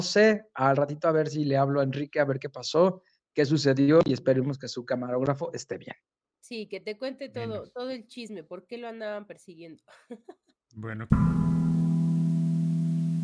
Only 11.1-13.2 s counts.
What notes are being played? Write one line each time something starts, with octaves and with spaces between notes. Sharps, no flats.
E3 G3 G#3 B3